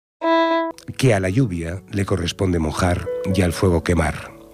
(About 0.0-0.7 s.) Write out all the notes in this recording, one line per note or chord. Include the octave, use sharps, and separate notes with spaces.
E4